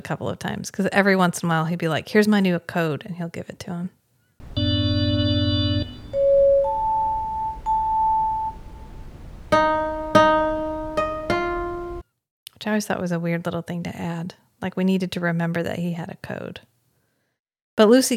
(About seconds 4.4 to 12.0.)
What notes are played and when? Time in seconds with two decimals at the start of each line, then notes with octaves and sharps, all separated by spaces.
4.57 F#2 A2 B3 D4 D5
6.13 C#5
6.64 A5
7.66 A5
9.52 D#4
10.15 D#4
10.97 D#5
11.30 F4